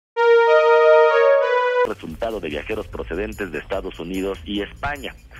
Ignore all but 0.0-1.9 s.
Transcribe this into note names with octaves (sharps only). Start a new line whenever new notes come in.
A#4
D#5
C#5
B4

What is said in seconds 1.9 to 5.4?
resultado de viajeros procedentes de Estados Unidos y España,